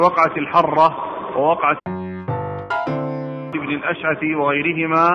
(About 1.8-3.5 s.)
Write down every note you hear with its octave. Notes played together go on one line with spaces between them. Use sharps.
F#2
G1 A5
E5 F5 G#5 A#5 B5 F6
D3 C4 E4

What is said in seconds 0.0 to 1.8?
وقعة الحرة ووقعة